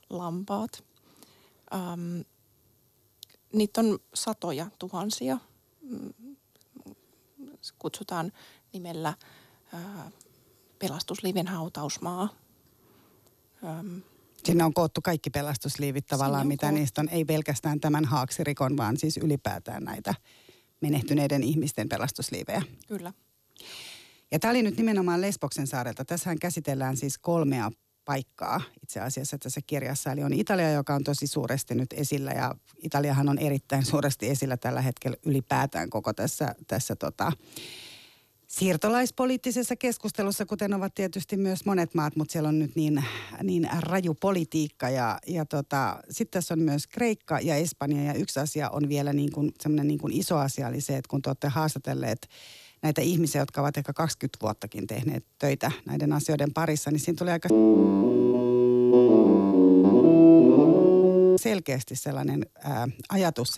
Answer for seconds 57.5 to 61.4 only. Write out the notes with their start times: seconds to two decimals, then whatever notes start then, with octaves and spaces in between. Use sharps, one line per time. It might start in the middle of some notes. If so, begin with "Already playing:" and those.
Already playing: A2
57.73 G2
58.03 B2
58.34 B2
58.93 B2
59.09 A2
59.23 G2
59.52 F#2
59.83 G2
59.93 B2
60.03 E3
60.41 B2
60.49 C3
60.58 D3
60.64 E3
60.73 F#3
61.03 F#3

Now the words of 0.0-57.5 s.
lampaat. Ähm, niitä on satoja tuhansia kutsutaan nimellä pelastusliivin hautausmaa. Öm, Sinne on koottu kaikki pelastusliivit tavallaan, mitä koottu. niistä on, ei pelkästään tämän haaksirikon, vaan siis ylipäätään näitä menehtyneiden ihmisten pelastusliivejä. Kyllä. Ja tämä oli nyt nimenomaan Lesboksen saarelta. Tässähän käsitellään siis kolmea paikkaa itse asiassa tässä kirjassa. Eli on Italia, joka on tosi suuresti nyt esillä ja Italiahan on erittäin suuresti esillä tällä hetkellä ylipäätään koko tässä, tässä tota, siirtolaispoliittisessa keskustelussa, kuten ovat tietysti myös monet maat, mutta siellä on nyt niin, niin raju politiikka. Ja, ja tota, sitten tässä on myös Kreikka ja Espanja ja yksi asia on vielä niin kuin, niin kuin iso asia oli se, että kun te olette haastatelleet näitä ihmisiä, jotka ovat ehkä 20 vuottakin tehneet töitä näiden asioiden parissa, niin siinä tuli aika